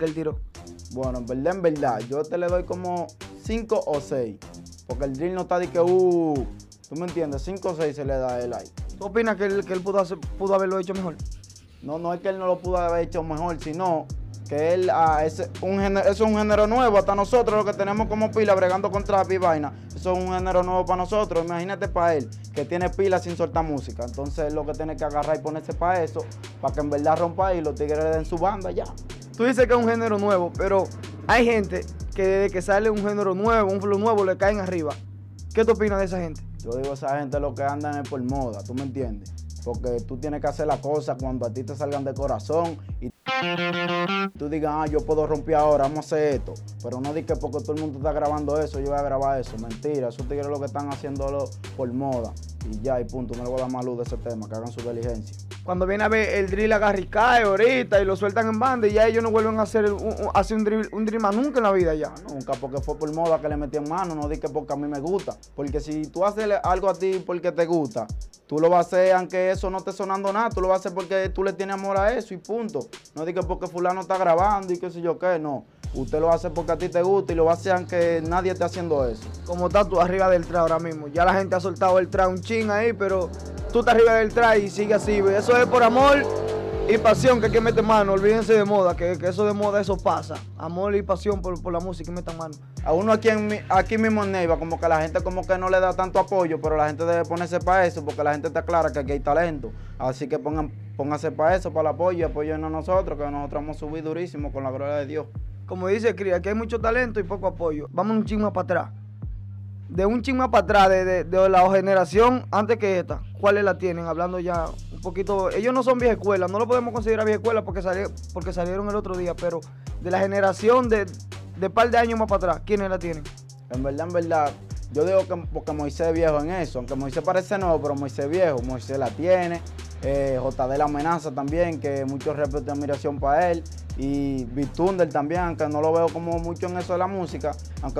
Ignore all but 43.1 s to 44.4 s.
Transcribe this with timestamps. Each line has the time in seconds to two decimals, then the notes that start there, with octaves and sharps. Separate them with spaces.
43.28 C4
43.42 F3
43.58 F3
43.73 F3
43.88 F3
44.08 G3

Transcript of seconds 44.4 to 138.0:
tú digas, ah, yo puedo romper ahora, vamos a hacer esto. Pero no digas que porque todo el mundo está grabando eso, yo voy a grabar eso. Mentira, esos tigres lo que están haciéndolo por moda. Y ya, y punto, no le voy a dar más luz de ese tema, que hagan su diligencia. Cuando viene a ver el drill agarra y cae ahorita y lo sueltan en banda y ya ellos no vuelven a hacer un, un- hacer un drill, un drill más nunca en la vida ya. Nunca, porque fue por moda que le metí en mano, no di que porque a mí me gusta. Porque si tú haces algo a ti porque te gusta, tú lo vas a hacer aunque eso no esté sonando nada, tú lo vas a hacer porque tú le tienes amor a eso y punto. No di que porque fulano está grabando y qué sé yo qué, no. Usted lo hace porque a ti te gusta y lo hacer aunque nadie esté haciendo eso. Como estás tú arriba del track ahora mismo. Ya la gente ha soltado el track un chin ahí, pero tú estás arriba del track y sigue así. Eso es por amor y pasión que hay que meter mano. Olvídense de moda, que, que eso de moda eso pasa. Amor y pasión por, la música y metan mano. A uno aquí, aquí mismo en Neiva, como que la gente como que no le da tanto apoyo, pero la gente debe ponerse para eso, porque la gente está clara que aquí hay talento. Así que pongan, pónganse para eso, para el apoyo y apoyen a nosotros, que nosotros hemos subido durísimo con la gloria de Dios. Como dice Cris, aquí hay mucho talento y poco apoyo. Vamos un chin más para atrás. De un chin más para atrás, de, de- de la generación antes que esta, ¿cuáles la tienen? Hablando ya un poquito. Ellos no son vieja escuela, no lo podemos considerar vieja escuela porque, sali- porque salieron el otro día, pero de la generación de, de par de años más para atrás, ¿quiénes la tienen? En verdad, en verdad, yo digo que porque Moisés es viejo en eso, aunque Moisés parece nuevo, pero Moisés es viejo, Moisés la tiene, eh, JD la amenaza también, que mucho respeto y admiración para él, y Bitunder también, aunque no lo veo como mucho en eso de la música, aunque